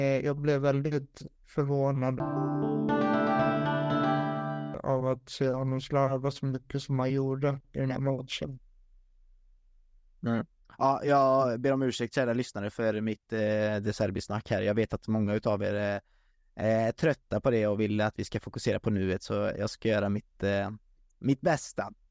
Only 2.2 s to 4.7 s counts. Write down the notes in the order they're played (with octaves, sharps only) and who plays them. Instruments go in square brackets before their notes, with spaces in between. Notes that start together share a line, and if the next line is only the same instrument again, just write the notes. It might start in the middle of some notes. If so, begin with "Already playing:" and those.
Already playing: [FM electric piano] D3 E4 [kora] C4 D4
[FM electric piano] G4
A3
[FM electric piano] A3 [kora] D4
[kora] G4
[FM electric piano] A3 [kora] E4
[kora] G4
[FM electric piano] D3 [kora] E4
[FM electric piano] D3 [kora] D4
[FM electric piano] D3 [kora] E4
[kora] G4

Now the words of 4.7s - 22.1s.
av att se honom slarva så mycket som han gjorde i den här matchen. Mm. Ja, jag ber om ursäkt kära lyssnare för mitt eh, deserbisnack här. Jag vet att många utav er är, är trötta på det och vill att vi ska fokusera på nuet så jag ska göra mitt, eh, mitt bästa.